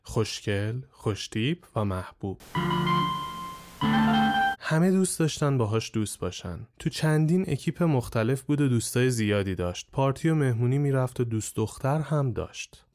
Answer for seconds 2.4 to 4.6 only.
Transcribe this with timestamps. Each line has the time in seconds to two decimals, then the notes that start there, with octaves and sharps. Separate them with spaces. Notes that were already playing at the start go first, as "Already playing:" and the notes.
2.55 D2 D3 F3 B5
2.70 B5
2.86 C6
3.81 D2 D3 A3 C4 B5
3.93 G5
3.98 A5
4.08 F5
4.13 G5
4.34 G5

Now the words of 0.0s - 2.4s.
خوشگل، خوشتیب و محبوب.